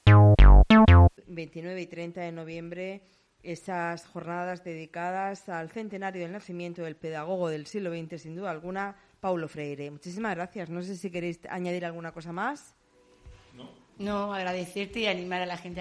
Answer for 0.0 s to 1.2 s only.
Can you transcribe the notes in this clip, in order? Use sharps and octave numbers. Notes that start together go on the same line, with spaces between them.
G#2
G1
A3
F2